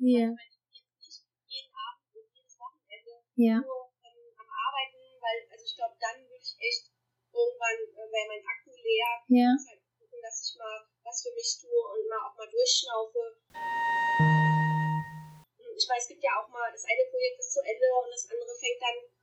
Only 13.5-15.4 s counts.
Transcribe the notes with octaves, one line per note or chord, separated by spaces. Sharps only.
A#5
D#3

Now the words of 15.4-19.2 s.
Ich weiß, es gibt ja auch mal, das eine Projekt ist zu Ende und das andere fängt dann,